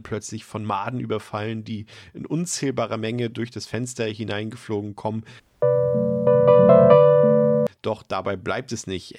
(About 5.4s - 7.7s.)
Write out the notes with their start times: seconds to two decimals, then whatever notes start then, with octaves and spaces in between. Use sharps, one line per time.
5.62 C3 B4 D5
5.94 F#3 A3
6.27 C3 B4 D5
6.48 B4 D5
6.59 F#3 A3
6.69 C5 E5
6.90 D3 B4 D5
7.23 A3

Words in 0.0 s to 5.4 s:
plötzlich von Maden überfallen, die in unzählbarer Menge durch das Fenster hineingeflogen kommen.